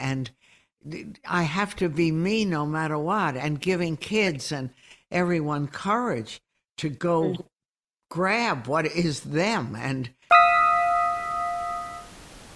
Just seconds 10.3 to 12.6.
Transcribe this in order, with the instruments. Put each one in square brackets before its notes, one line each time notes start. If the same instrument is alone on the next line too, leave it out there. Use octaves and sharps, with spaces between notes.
[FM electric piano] F5 D#6 E6 B6